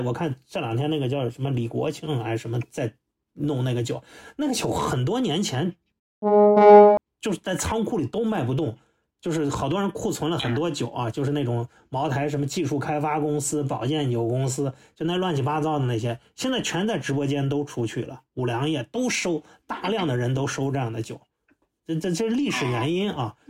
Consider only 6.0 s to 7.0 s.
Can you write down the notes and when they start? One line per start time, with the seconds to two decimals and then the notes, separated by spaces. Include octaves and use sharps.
6.23 G#3
6.56 G#3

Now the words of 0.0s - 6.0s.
我看这两天那个叫什么李国庆还是什么在弄那个酒，那个酒很多年前。